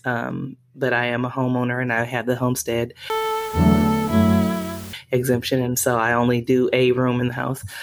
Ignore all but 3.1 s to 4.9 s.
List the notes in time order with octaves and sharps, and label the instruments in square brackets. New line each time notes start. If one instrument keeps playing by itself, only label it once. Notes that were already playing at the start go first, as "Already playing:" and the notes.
Already playing: [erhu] A4
[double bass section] E2 D3 F#3 A3 [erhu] A4
[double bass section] F#2 F#3 A3 [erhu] E4